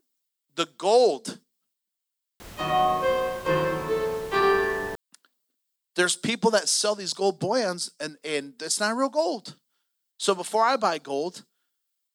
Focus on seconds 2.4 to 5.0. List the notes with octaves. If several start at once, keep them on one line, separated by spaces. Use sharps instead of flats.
G2 D#3 F#3 B3 F#4 D#5
C5
E2 D#3 F#3 A3 E4 C5
A4
G2 F#3 A3 G4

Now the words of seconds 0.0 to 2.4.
the gold